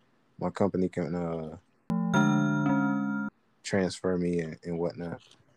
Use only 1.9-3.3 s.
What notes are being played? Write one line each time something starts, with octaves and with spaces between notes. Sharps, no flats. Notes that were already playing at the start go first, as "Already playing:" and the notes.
Already playing: F3 A3
D3 G#3 D4 F6
G#3 C#4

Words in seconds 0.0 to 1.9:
my company can uh